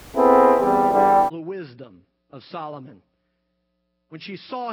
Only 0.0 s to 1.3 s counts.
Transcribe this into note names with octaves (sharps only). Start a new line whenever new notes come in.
B3 C4 E4 G#4 A4 B4
E2 G3
E2 D3 G3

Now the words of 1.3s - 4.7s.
the wisdom of Solomon, when she saw